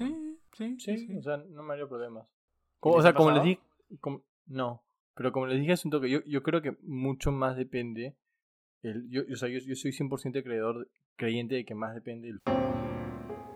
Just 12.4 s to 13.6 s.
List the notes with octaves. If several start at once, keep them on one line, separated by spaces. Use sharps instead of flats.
D2 G2 A#2 C4 C#5
G#4